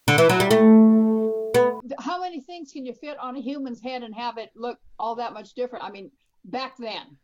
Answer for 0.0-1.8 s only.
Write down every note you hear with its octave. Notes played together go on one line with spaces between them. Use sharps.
D3
E3
F#3
G3
A3
B3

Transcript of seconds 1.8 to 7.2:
how many things can you fit on a human's head and have it look all that much different? I mean, back then.